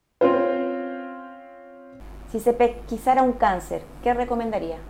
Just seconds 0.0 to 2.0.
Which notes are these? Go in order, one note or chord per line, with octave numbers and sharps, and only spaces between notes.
C4 C#4 F4 C5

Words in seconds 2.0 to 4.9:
Si se pesquisara un cáncer, ¿qué recomendaría?